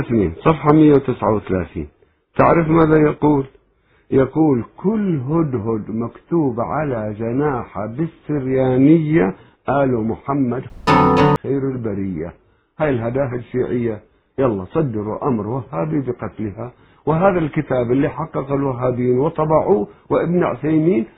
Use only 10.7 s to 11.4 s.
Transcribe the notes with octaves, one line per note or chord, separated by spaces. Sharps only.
F2 D3 F#3 B3 A4
D3 F#3 B3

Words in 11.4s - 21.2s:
خير البرية. هاي الهداهد الشيعية. يلا صدروا أمر وهابي بقتلها. وهذا الكتاب اللي حقق الوهابيين وطبعوه وابن عثيمين